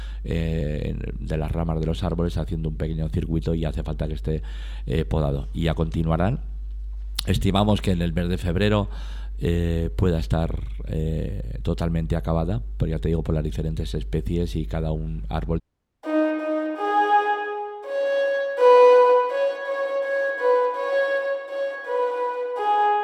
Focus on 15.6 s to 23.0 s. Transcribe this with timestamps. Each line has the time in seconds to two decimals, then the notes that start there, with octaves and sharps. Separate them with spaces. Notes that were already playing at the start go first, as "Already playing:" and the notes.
16.05 D#4
16.41 D#4
16.77 G#4
17.86 C#5
18.58 B4
19.31 C#5
19.67 C#5
20.04 C#5
20.40 B4
20.76 C#5
21.49 C#5
21.86 B4
22.58 G#4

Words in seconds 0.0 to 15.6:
eh, de las ramas de los árboles haciendo un pequeño circuito y hace falta que esté eh, podado. Y ya continuarán. Estimamos que en el mes de febrero eh, pueda estar eh, totalmente acabada, pero ya te digo por las diferentes especies y cada un árbol